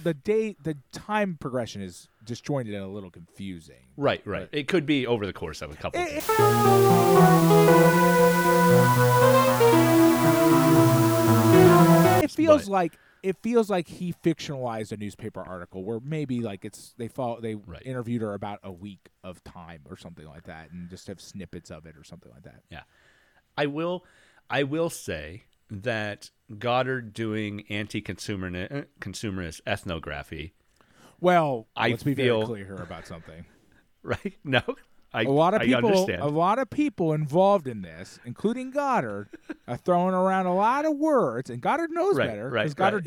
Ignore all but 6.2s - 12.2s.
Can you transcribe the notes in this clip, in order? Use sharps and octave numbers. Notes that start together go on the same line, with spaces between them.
A4
A#2 G#4
A#2 G4
F3
E3 F#4
E3
G#4
F3 B4
F3
F3
F3
B2
B2
B2 C5
C5
B2
A#4
B2 E4
B2
D#3
C3
A#2 E4
A#2
A2
E3 F#4
F4
F3 E4
A2 F#4